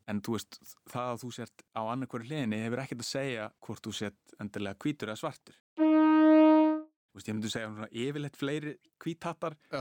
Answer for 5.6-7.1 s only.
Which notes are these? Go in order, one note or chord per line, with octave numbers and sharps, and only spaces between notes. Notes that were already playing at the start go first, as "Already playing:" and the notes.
D#4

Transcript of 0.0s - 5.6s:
En þú veist, það að þú sért á annarkværi hliðinni hefur ekkert að segja hvort þú sért endilega hvítur eða svartur.